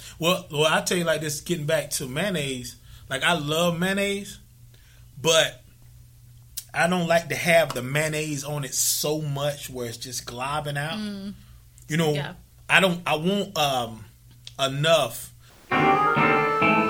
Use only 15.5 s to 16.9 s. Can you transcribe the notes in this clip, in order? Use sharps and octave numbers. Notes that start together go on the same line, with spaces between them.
D#2 D3 G3 C4 F#4
G4
G#4
A#4
D#2 D3 G3 C4 A4
G#2 E3 A3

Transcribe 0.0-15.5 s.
well, well, I tell you like this. Getting back to mayonnaise, like I love mayonnaise, but I don't like to have the mayonnaise on it so much where it's just globbing out. You know, Mm. Yeah. I don't. I want um enough